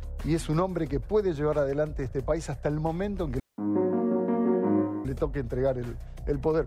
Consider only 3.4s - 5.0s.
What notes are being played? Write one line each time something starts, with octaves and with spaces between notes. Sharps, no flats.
G#2
F#3
A#3
F#3
A#3
F#3
G#2